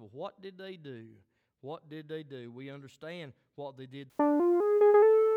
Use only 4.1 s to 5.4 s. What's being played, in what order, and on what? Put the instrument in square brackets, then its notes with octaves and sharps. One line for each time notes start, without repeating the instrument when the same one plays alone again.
[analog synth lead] D4
F4
G#4
G#4
G#4
A4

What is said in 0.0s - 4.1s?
Well, what did they do? What did they do? We understand what they did.